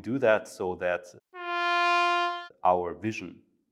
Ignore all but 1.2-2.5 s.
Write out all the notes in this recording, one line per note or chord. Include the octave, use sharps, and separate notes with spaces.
F4